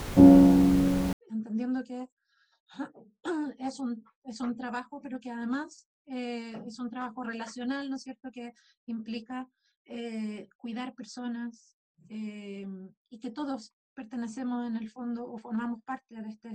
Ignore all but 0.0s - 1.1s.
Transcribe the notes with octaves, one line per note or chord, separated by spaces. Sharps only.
C#2 C#3 F#3 C#4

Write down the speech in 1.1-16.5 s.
entendiendo que es un, es un trabajo, pero que además eh, es un trabajo relacional, ¿no es cierto?, que implica eh, cuidar personas y que todos pertenecemos en el fondo o formamos parte de este